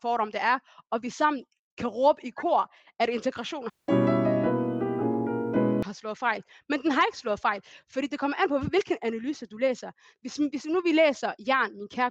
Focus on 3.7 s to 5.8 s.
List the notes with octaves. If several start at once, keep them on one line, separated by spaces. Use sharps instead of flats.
B2 G3 C#4 E4 C#5
E5
D#5
B2 A#3 E4 B4
G4
A#2 A#3 C#4 E4 G#4
A#4
B2 G#3 C#4 E4 B4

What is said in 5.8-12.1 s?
har slået fejl. Men den har ikke slået fejl, fordi det kommer an på, hvilken analyse du læser. Hvis, hvis nu vi læser Jan, min kære